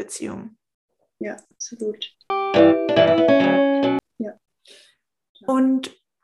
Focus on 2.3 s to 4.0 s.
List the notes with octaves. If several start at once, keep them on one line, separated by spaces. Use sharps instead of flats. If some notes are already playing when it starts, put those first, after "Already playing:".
Already playing: G4
G2 E3 G3
D4
G2 E3 G3 E4
E4
B3
C#4
D2 C#3 F#3
B2 F#3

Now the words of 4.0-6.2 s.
Ja. Und